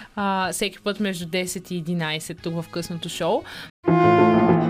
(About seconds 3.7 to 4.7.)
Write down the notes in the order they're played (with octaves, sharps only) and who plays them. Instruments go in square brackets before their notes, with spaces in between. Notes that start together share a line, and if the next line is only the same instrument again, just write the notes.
[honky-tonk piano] E3 [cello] F4
[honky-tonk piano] A2
A3
A#1
E3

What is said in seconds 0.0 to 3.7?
А, всеки път между 10 и 11 тук в късното шоу.